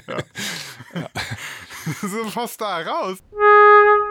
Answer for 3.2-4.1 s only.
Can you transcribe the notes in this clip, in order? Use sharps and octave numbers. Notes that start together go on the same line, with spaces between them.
G#4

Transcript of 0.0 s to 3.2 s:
Ja. ja. so fast da raus.